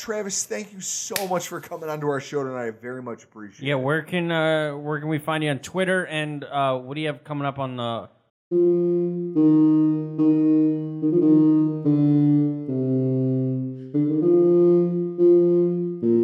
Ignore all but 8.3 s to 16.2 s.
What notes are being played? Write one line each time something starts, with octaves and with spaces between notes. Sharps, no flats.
F3
D#3
D#3
D#3
F3
D#3
D3
C3
D3
D#3
F3
F3
A#2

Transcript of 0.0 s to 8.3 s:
Travis, thank you so much for coming onto our show tonight. I very much appreciate. It. Yeah, where can uh, where can we find you on Twitter? And uh, what do you have coming up on the